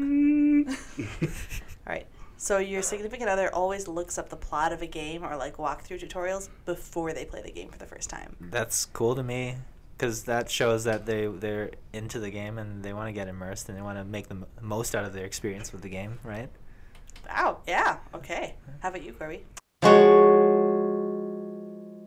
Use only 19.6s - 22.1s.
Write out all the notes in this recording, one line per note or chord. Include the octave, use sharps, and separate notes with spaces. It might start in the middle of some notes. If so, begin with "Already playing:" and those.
F3 G#3 F#4 C#5